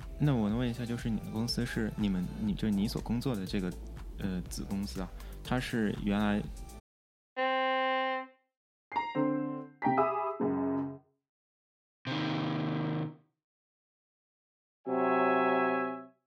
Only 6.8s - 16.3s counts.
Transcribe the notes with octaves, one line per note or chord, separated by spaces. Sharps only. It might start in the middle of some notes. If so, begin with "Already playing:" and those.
C4
A#5 C7
D3 C4
C3 G5 A#5 B6
G4 G#4 E5 B5 D#6 E6
C#2 F#2 C#3
C3 D#3
C3 F#3 C#5 E5 G#5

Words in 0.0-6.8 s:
那我能问一下，就是你们公司是你们你就是你所工作的这个呃子公司啊，它是原来